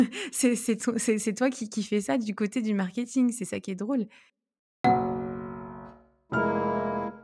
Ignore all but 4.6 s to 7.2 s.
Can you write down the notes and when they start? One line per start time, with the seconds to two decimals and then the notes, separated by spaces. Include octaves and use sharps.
4.84 F#1 B1 F#5
6.32 F1 G#3 A#3 E4 F6